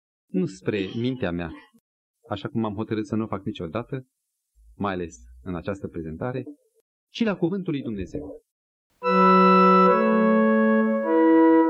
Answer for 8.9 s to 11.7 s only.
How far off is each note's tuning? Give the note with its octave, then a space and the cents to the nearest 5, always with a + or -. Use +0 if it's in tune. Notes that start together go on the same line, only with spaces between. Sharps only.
F#3 +15 B4 +0 E6 +5
A3 +0 C#5 +0
E4 -20 B4 -30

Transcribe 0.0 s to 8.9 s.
nu spre mintea mea, așa cum am hotărât să nu o fac niciodată, mai ales în această prezentare, ci la cuvântul lui Dumnezeu.